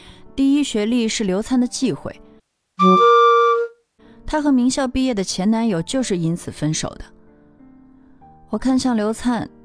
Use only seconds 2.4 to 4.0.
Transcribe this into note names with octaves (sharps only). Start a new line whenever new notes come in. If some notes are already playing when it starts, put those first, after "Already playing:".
F#3 D6
A#4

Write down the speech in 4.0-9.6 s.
她和名校毕业的前男友就是因此分手的。我看向刘灿，